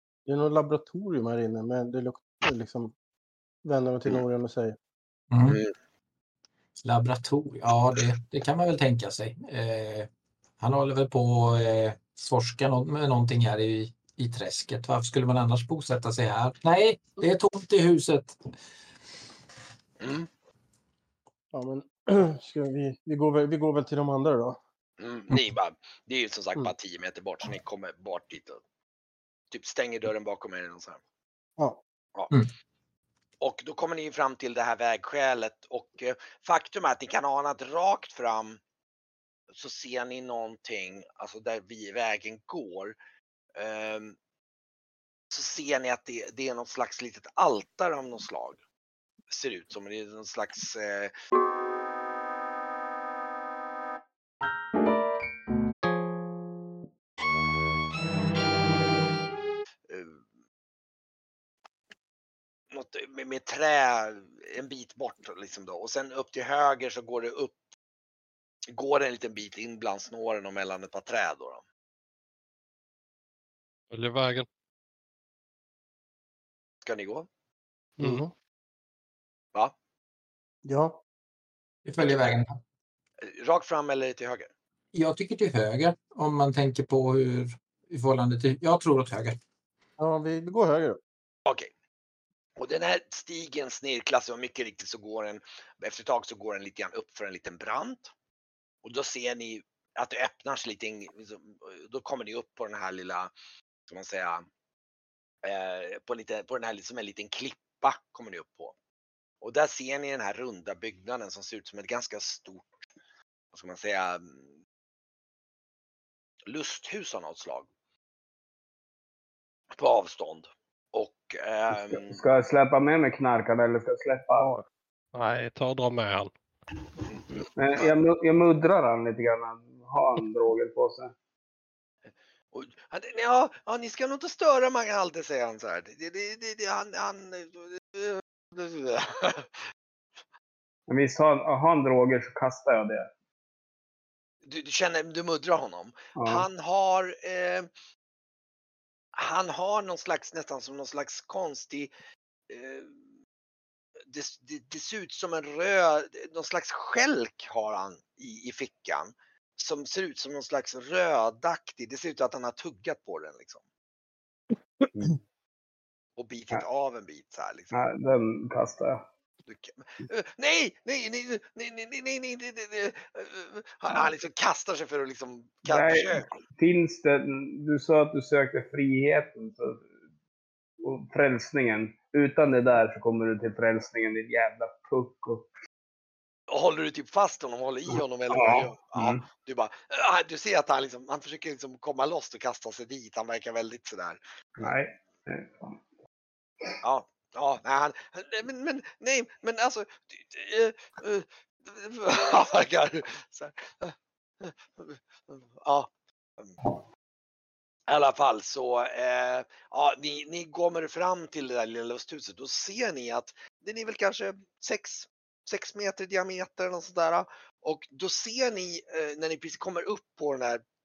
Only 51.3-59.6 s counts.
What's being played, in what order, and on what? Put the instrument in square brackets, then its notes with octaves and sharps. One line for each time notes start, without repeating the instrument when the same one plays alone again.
[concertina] B3 C4 D#4 [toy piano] F#4 G#4
[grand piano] A#5 E6 F6 G6 A#6
A3 A#3 D4 D#4 F#4 G#4
A#4 D5 E5 B5 D6
C#7 D7
D2 B2
[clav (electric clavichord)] F3 G#4 C#5
[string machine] D#2 [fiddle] C#6
[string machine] G2 D#3 E3 [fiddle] E6
[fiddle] G4 F6
[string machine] G#4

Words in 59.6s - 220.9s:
eh, något med, med trä en bit bort liksom då. Och sen upp till höger så går det upp, går en liten bit in bland snåren och mellan ett par träd då. då. Följer vägen. Ska ni gå? Mm. Mhm. Va? Ja. Vi följer vägen. Eh, Rakt fram eller till höger? Jag tycker till höger om man tänker på hur i förhållande till... Jag tror åt höger. ja vi, går höger. Okej. Och den här stigen snirklas och mycket riktigt så går den, efter ett tag så går den lite grann upp för en liten brant. Och då ser ni att det öppnar sig lite, liksom, då kommer ni upp på den här lilla, ska man säga, eh, på, lite, på den här som en liten klippa kommer ni upp på. Och där ser ni den här runda byggnaden som ser ut som ett ganska stort, vad ska man säga, mm, lusthus av något slag. På avstånd. Och ehm, Ska jag släppa med mig knarkaren eller ska jag släppa? Nej, ta och dra med han. Jag, jag muddrar han lite grann. Har han droger på sig? Och, han, ja, ja, ni ska nog inte störa Magalde, säger han så här. Det, det, det, det, han, han, Men visst har, har han droger så kastar jag det. du, du känner, du muddrar honom. Ja. Han har, eh, han har någon slags, nästan som någon slags konstig, eh, det, det, det ser ut som en röd, någon slags skälk har han i, i fickan. Som ser ut som någon slags rödaktig, det ser ut att han har tuggat på den liksom. Och bitit av en bit så här liksom. Nej, den kastar jag. Kan- Eh, Nej, nej, nej, nej, nej, nej, nej, nej, nej, nej. Eh, Han, han liksom kastar sig för att liksom Nej. Finns det... Du sa att du sökte friheten så, och frälsningen. Utan det där så kommer du till frälsningen, din jävla pucko. Och Håller du typ fast honom, håller i honom eller Ja. Ja, Mm. du bara, ah, du ser att han liksom, han försöker liksom komma loss och kasta sig dit. Han verkar väldigt sådär. Nej. Ja, ja, nej, han, men, men, nej, men alltså, eh, eh, han verkar i alla fall så, eh, ja, ni, ni kommer fram till det där lilla lusthuset. Då ser ni att den är väl kanske 6 meter i diameter eller något sånt där. Och då ser ni eh, när ni precis kommer upp på den här